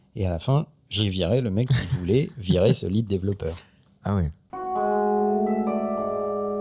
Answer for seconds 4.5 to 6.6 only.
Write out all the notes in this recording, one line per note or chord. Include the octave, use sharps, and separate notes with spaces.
F#4
G#3
A2
E5
D5
G#2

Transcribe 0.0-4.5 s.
Et à la fin, j'ai viré le mec qui voulait virer ce lead développeur. Ah ouais,